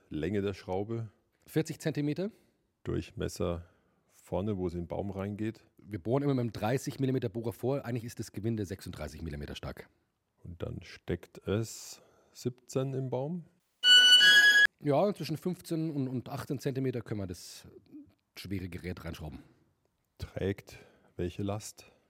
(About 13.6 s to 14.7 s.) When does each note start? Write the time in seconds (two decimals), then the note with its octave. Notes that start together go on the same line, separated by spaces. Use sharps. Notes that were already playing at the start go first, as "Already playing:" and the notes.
13.85 F#6
14.22 G#6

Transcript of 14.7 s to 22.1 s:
Ja, zwischen 15 und, und 18 Zentimeter können wir das schwere Gerät reinschrauben. Trägt welche Last?